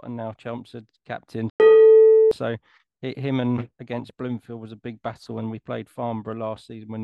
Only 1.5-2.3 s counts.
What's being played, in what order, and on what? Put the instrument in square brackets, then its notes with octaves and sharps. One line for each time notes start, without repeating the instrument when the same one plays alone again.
[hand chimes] A4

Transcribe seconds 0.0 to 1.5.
and now Chelmsford captain.